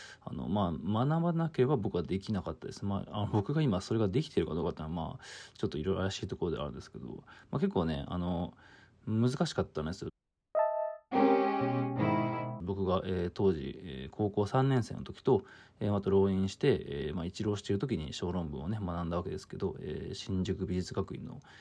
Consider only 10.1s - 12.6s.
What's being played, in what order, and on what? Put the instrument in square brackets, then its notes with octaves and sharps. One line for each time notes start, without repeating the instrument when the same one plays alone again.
[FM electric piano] D#5 E5 A5
[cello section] G#3 C#4 G4 [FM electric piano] C4 A#4
[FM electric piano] B2
[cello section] G#2 D#3 E4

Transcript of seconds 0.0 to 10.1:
あの、まあ、学ばなければ僕はできなかったです。まあ、あの僕が今それができてるかどうかっていうのは、まあ、ちょっといろいろ怪しいところであるんですけど、まあ、結構ね、あの、難しかったんですよ。